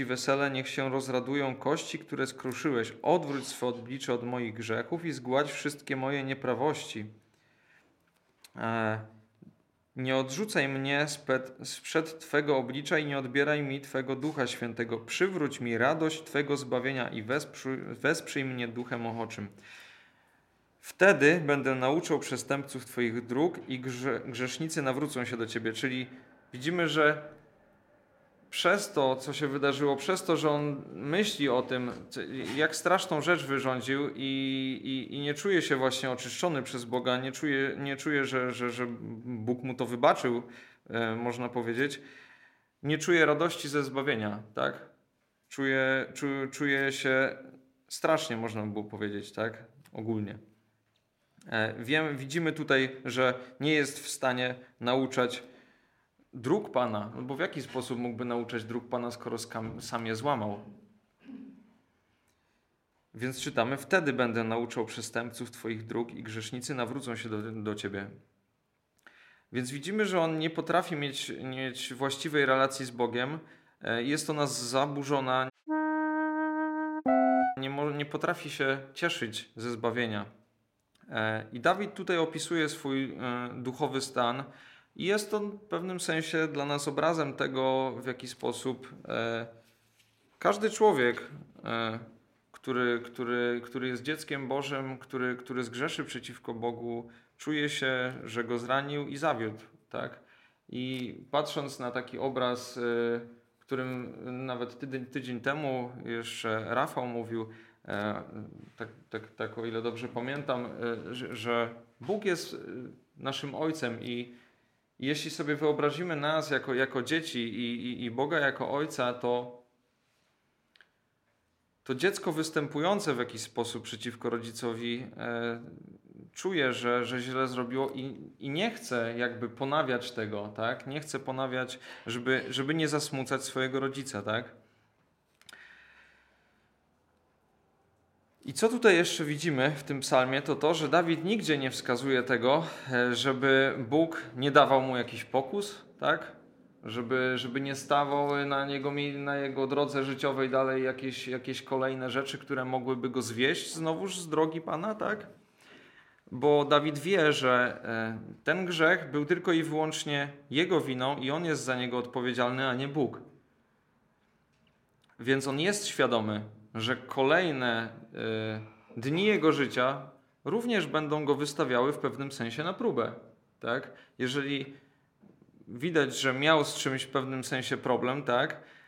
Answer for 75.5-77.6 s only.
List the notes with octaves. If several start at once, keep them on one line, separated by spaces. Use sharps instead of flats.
D#4
C4 E5 F#5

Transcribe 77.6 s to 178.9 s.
nie, nie potrafi się cieszyć ze zbawienia. E, I Dawid tutaj opisuje swój e, duchowy stan, i jest to w pewnym sensie dla nas obrazem tego, w jaki sposób e, każdy człowiek, e, który, który, który jest dzieckiem Bożym, który, który zgrzeszy przeciwko Bogu, czuje się, że go zranił i zawiódł. Tak? I patrząc na taki obraz, e, którym nawet tydzień, tydzień temu jeszcze Rafał mówił, e, tak, tak, tak o ile dobrze pamiętam, e, że, Bóg jest naszym Ojcem i jeśli sobie wyobrazimy nas jako, jako dzieci i, i, i Boga jako Ojca, to, to dziecko występujące w jakiś sposób przeciwko rodzicowi e, czuje, że, że źle zrobiło i, i nie chce jakby ponawiać tego, tak? Nie chce ponawiać, żeby, żeby nie zasmucać swojego rodzica, tak? I co tutaj jeszcze widzimy w tym psalmie, to to, że Dawid nigdzie nie wskazuje tego, e, żeby Bóg nie dawał mu jakiś pokus, tak? Żeby, żeby nie stawał na, niego, na jego drodze życiowej dalej jakieś, jakieś kolejne rzeczy, które mogłyby go zwieść znowuż z drogi Pana, tak? Bo Dawid wie, że e, ten grzech był tylko i wyłącznie jego winą i on jest za niego odpowiedzialny, a nie Bóg. Więc on jest świadomy, że kolejne y, dni jego życia również będą go wystawiały w pewnym sensie na próbę. Tak? Jeżeli widać, że miał z czymś w pewnym sensie problem, tak?